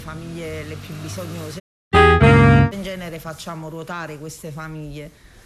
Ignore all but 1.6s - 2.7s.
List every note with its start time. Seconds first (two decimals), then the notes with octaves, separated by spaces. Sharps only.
1.94 E2 G4 G#4
2.21 C#2 G2 A#2 A#3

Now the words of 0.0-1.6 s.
famiglie le più bisognose.